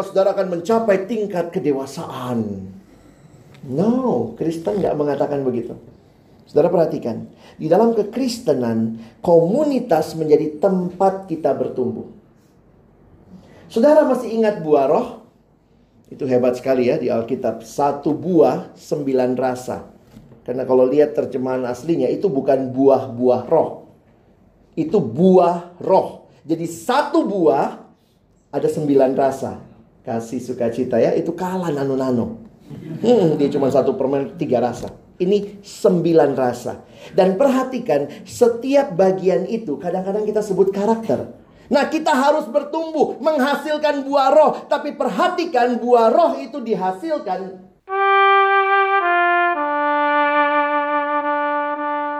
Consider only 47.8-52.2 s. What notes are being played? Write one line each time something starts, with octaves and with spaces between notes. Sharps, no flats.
G4
F4
D4
D4
D4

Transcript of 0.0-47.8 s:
saudara akan mencapai tingkat kedewasaan. No, Kristen nggak mengatakan begitu. Saudara perhatikan, di dalam kekristenan, komunitas menjadi tempat kita bertumbuh. Saudara masih ingat buah roh? Itu hebat sekali ya di Alkitab. Satu buah, sembilan rasa. Karena kalau lihat terjemahan aslinya itu bukan buah-buah roh. Itu buah roh. Jadi satu buah ada sembilan rasa. Kasih sukacita ya, itu kalah nano-nano. Hmm, dia cuma satu permen tiga rasa. Ini sembilan rasa. Dan perhatikan setiap bagian itu kadang-kadang kita sebut karakter. Nah kita harus bertumbuh menghasilkan buah roh. Tapi perhatikan buah roh itu dihasilkan.